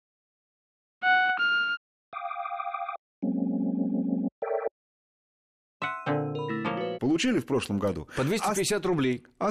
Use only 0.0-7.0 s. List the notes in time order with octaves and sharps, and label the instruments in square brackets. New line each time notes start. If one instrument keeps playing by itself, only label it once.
[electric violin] F#5
F6
[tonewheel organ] F5 G5 D6 D#6
F#3 G#3 A#3 C4 C#4
A4 A#4 C#5 D5 E5 G5
[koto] E5 F#5 [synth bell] C6 E6 D#7
[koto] A#2 D3 C4
[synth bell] A#4 B5
A3 E4 A#6
[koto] F3 A#3 C#5 [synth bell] G#3 E7 G7
[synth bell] F#4 B4